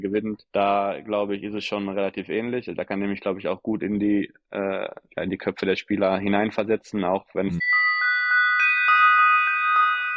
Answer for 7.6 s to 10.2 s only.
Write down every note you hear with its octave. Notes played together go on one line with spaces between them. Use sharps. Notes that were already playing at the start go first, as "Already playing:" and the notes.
Already playing: B6
D#6
F#6
F#6
G6 D#7
D#6
D#6
G6
D#6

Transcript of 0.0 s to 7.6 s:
gewinnt, da glaube ich, ist es schon relativ ähnlich. Da kann nämlich, glaube ich, auch gut in die äh, in die Köpfe der Spieler hineinversetzen, auch wenn es mhm.